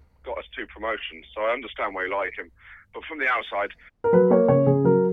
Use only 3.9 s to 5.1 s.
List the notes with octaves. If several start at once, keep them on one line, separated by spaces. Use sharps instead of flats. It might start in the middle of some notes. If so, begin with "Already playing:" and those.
A#4
F#3 B4
A#3 C#5
C#3 C#5
C#3 G#4
F#3 A#4